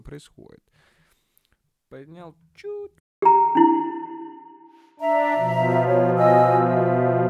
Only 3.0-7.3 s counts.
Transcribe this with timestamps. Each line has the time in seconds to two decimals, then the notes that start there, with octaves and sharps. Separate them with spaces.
3.22 G4 A#5
3.55 D4 E4
5.00 D4 E5 A#5
5.36 B2 F3
5.86 C#5
6.17 D#5 G#5 E6
6.67 E5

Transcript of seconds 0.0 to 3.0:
происходит. Поднял чуть